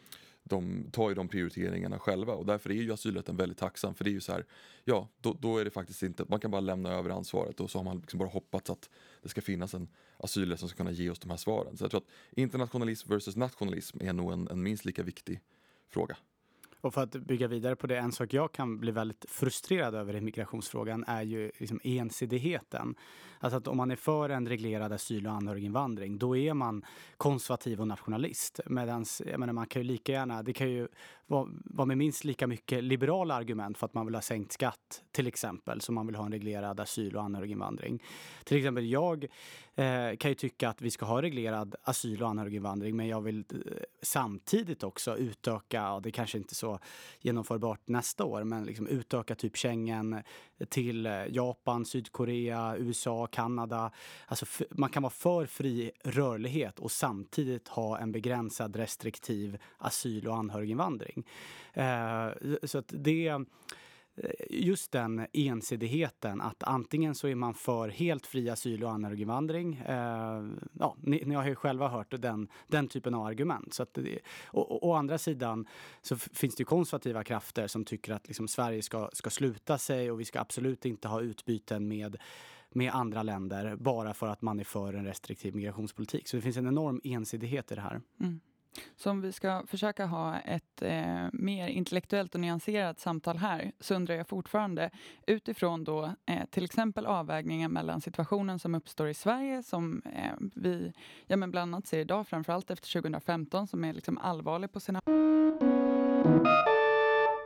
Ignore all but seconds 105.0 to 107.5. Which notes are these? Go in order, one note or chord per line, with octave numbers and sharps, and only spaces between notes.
D#4
B3 C#4
D#3 E3 B3
D#5 F5 D#6
A4 D5 A5